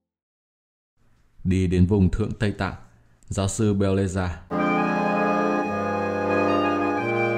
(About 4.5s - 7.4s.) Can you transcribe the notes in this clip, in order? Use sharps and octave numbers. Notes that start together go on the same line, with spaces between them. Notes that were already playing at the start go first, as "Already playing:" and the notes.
Already playing: F2 D3 F3 G#3
G5
G#5
G2 F3 G#3
G#5
A#5
G#5
G#5
A#2 G#3 G5
G5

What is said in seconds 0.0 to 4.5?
Đi đến vùng thượng Tây Tạng, Giáo sư Beleza